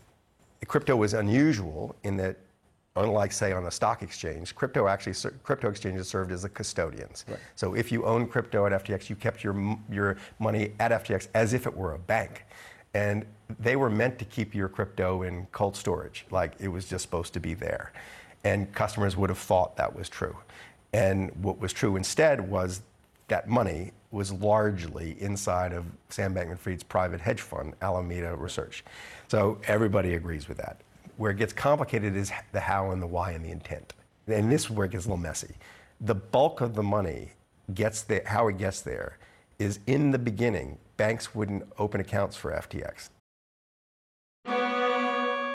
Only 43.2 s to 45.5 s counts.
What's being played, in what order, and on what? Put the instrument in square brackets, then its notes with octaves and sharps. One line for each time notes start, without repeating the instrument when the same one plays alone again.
[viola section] B3 [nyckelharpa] C#5 D6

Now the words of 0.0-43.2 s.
crypto was unusual in that, unlike say on a stock exchange, crypto actually crypto exchanges served as the custodians. Right. So if you owned crypto at FTX, you kept your your money at FTX as if it were a bank, and they were meant to keep your crypto in cold storage, like it was just supposed to be there, and customers would have thought that was true. And what was true instead was that money was largely inside of Sam Bankman Fried's private hedge fund, Alameda Research. So everybody agrees with that. Where it gets complicated is the how and the why and the intent. And this is where it gets a little messy. The bulk of the money gets there, how it gets there is in the beginning, banks wouldn't open accounts for FTX.